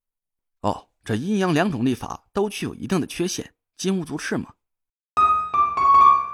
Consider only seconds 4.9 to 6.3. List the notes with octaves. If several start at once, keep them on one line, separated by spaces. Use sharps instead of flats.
D#6
D6
C#6
C#6
D6